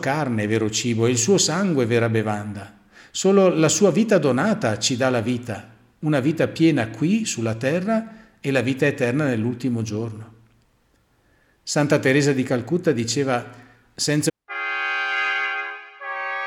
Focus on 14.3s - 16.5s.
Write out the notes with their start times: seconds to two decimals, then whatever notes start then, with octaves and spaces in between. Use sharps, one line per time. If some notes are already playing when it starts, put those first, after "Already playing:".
14.50 F4 G#4 C#5 G5
16.01 D#4 G4 C#5